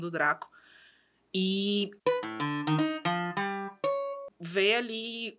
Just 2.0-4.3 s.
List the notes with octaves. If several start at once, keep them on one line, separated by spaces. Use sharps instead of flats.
B4
A2
D3
D#3
D#4
F3
G3
C#5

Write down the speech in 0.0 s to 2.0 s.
do Draco. E